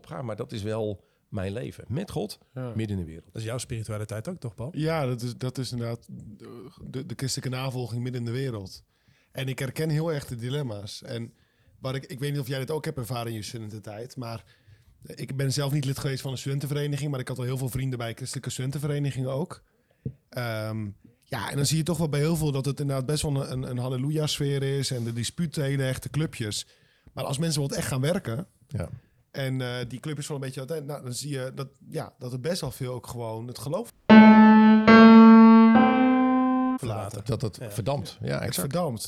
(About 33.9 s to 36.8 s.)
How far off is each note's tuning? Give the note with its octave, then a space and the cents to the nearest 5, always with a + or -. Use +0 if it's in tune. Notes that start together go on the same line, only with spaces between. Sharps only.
A3 -25
A3 +35
C4 -30